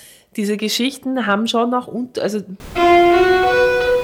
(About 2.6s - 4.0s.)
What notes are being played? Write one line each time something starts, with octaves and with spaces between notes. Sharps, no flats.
F4
F#4
B4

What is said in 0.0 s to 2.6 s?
diese Geschichten haben schon auch, also